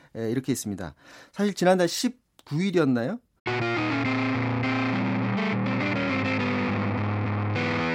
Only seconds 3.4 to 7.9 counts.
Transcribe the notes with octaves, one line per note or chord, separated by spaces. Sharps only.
A#2 F#4
F4
A#2 D#4
C#4
A#2 C4
A#2
A#2 C4
G3
G3
A3
A#2
C4
G3 D4
C#4
G#2 C4
C4
G3 B3
G#2
G#2
G#2
E3 B3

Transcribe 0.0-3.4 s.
이렇게 있습니다. 사실 지난달 19일이었나요?